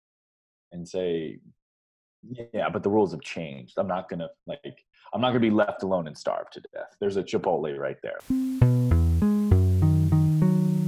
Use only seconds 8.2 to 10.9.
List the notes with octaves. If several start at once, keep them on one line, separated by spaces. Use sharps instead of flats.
C4
B2
E2
G#3
F#2
D#3
D#3
F#3